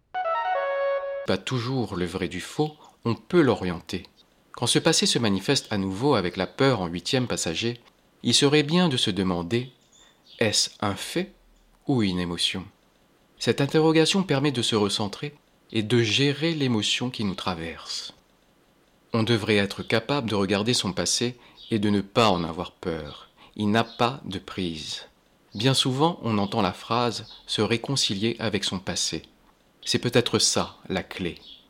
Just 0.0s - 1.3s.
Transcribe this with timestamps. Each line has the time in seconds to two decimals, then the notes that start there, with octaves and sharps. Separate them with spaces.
0.15 F#5
0.25 E5
0.35 A#5
0.45 F#5
0.55 C#5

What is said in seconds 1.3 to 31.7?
pas toujours le vrai du faux, on peut l'orienter. Quand ce passé se manifeste à nouveau avec la peur en huitième passager, il serait bien de se demander est-ce un fait ou une émotion? Cette interrogation permet de se recentrer et de gérer l'émotion qui nous traverse. On devrait être capable de regarder son passé et de ne pas en avoir peur. Il n'a pas de prise. Bien souvent, on entend la phrase se réconcilier avec son passé. C'est peut-être ça la clé.